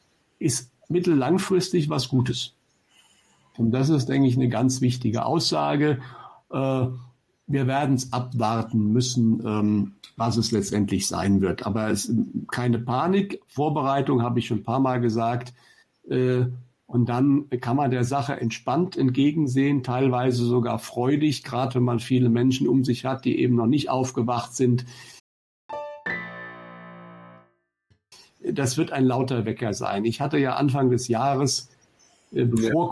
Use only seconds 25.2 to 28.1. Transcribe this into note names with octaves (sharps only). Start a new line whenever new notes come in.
D5 A5
A#1 A6 B6